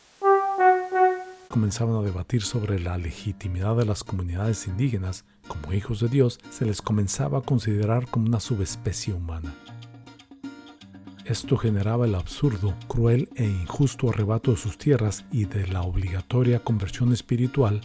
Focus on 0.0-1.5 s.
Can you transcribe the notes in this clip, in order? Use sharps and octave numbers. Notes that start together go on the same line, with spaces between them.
G4
F#4
F#4